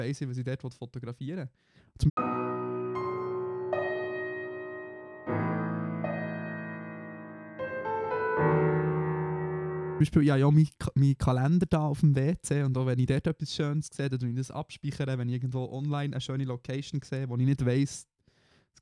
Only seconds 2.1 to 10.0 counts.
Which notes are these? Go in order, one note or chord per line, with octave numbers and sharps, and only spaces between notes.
B2 F#3 B3 D#4 D#6
C6
D#5
A2 E3 B3 D#4
D#5
C5
A4
A4
B4
E2 D#3 F#3 A4